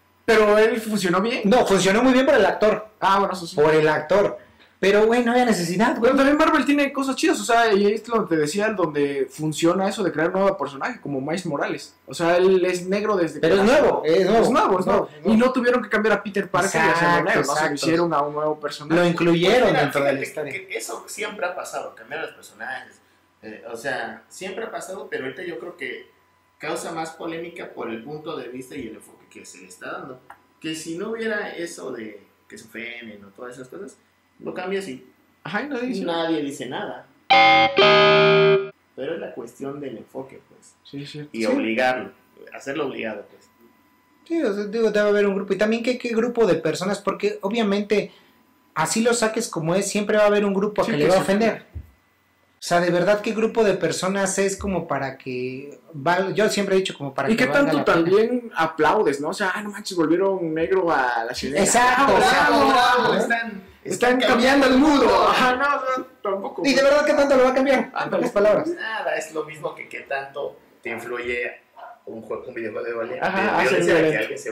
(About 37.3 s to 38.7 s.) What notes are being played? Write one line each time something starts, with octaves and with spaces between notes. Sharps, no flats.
C#5 G5
G4 D#5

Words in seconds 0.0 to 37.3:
Pero él funcionó bien. No, funcionó muy bien por el actor, Ah, bueno, eso sí. por el actor. Pero, güey, no había necesidad. Bueno, también Marvel tiene cosas chidas, o sea, y es lo que te decía, donde funciona eso de crear un nuevo personaje, como Miles Morales. O sea, él es negro desde Pero que es nuevo, es nuevo. Es nuevo, es nuevo. Y no tuvieron que cambiar a Peter Parker y hacerlo Exacto, negro, ¿no? Exacto. hicieron a un nuevo personaje. Lo incluyeron Pues dentro de la historia. que eso siempre ha pasado, cambiar los personajes. Eh, o sea, siempre ha pasado, pero ahorita yo creo que causa más polémica por el punto de vista y el enfoque que se le está dando. Que si no hubiera eso de que se ofenden o todas esas cosas, lo cambias y Ajá, y nadie dice. nadie dice nada.